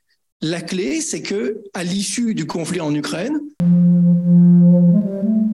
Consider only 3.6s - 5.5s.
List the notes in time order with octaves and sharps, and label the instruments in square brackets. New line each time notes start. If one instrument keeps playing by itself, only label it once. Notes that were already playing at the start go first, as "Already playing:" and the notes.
Already playing: [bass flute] F3
F3
G#3
G3
A3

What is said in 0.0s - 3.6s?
la clé, c'est que à l'issue du conflit en Ukraine,